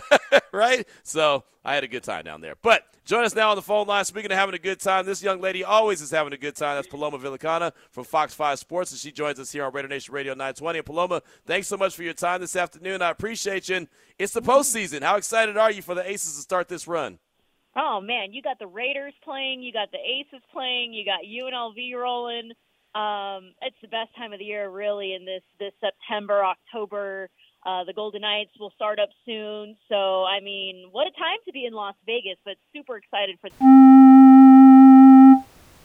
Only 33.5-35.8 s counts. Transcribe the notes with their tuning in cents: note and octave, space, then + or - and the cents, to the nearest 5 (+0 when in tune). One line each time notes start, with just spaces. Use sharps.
C4 +25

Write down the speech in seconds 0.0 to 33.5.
right? So I had a good time down there. But join us now on the phone line. Speaking of having a good time, this young lady always is having a good time. That's Paloma Villicana from Fox 5 Sports, and she joins us here on Raider Nation Radio 920. And Paloma, thanks so much for your time this afternoon. I appreciate you. And it's the postseason. How excited are you for the Aces to start this run? Oh man, you got the Raiders playing, you got the Aces playing, you got UNLV rolling. Um, it's the best time of the year, really, in this this September, October uh, the Golden Knights will start up soon. So, I mean, what a time to be in Las Vegas, but super excited for